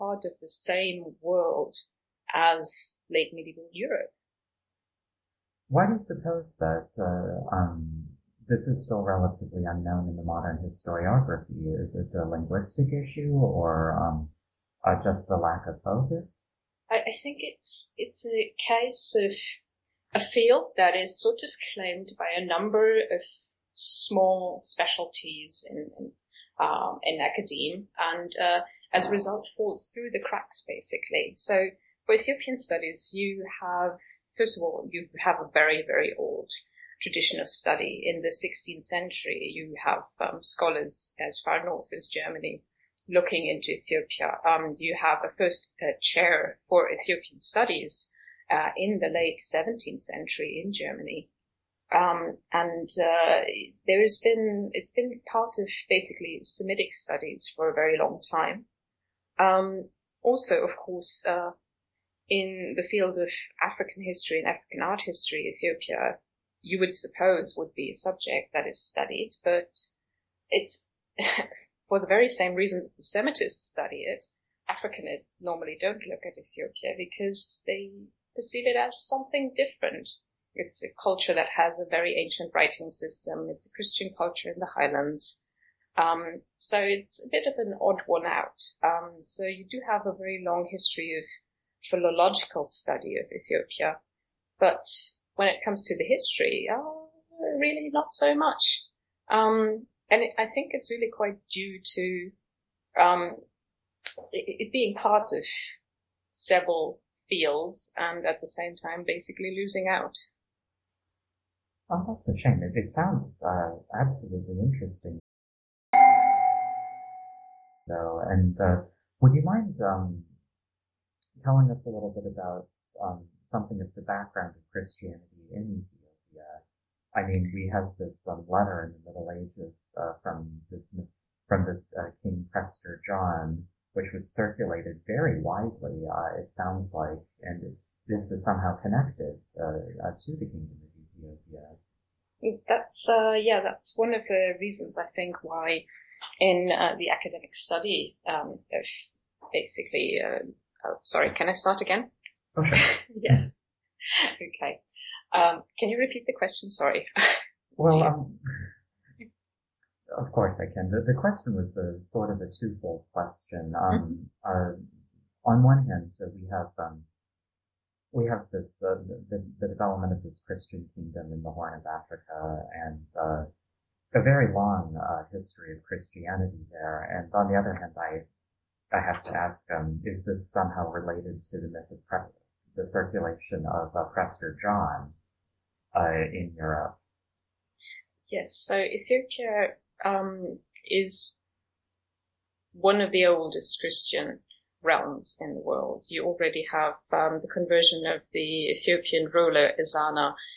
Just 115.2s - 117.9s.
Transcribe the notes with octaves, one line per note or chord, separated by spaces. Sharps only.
F#5 G5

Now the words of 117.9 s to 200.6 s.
though. And uh, would you mind um, telling us a little bit about um, something of the background of Christianity in Ethiopia? I mean, we have this um, letter in the Middle Ages uh, from this from this uh, King Prester John, which was circulated very widely. Uh, it sounds like, and is this is somehow connected uh, to the kingdom of Ethiopia? That's uh, yeah, that's one of the reasons I think why in uh, the academic study um, of basically. Uh, oh, sorry, can I start again? Okay. yes. Okay. Um, can you repeat the question? Sorry. well, um, of course I can. The, the question was a, sort of a twofold question. Um, mm-hmm. uh, on one hand, uh, we have um, we have this uh, the, the development of this Christian kingdom in the Horn of Africa and uh, a very long uh, history of Christianity there. And on the other hand, I I have to ask, um, is this somehow related to the myth of pre- the circulation of uh, Prester John uh, in Europe? Yes. So Ethiopia um, is one of the oldest Christian realms in the world. You already have um, the conversion of the Ethiopian ruler Ezana